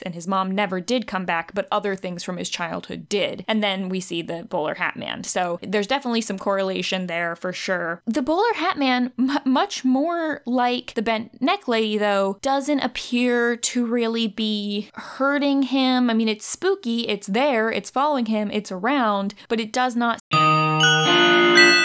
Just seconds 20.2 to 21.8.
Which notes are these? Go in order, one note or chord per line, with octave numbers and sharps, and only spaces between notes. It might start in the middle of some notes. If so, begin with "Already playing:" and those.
D#3 D#6
F#6 F#7
D4 F4
G6 B6 E7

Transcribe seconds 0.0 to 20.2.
and his mom never did come back, but other things from his childhood did. And then we see the bowler hat man. So there's definitely some correlation there for sure. The bowler hat man, m- much more like the bent neck lady, though, doesn't appear to really be hurting him. I mean, it's spooky, it's there, it's following him, it's around, but it does not